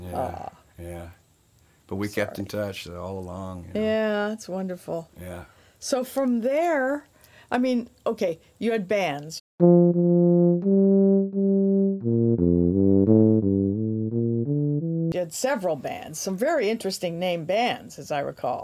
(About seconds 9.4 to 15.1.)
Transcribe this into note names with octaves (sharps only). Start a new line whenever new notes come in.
F3
F3
G3
G3
A#2
F2
G2
A2
G2
A2
A#2
D3
E3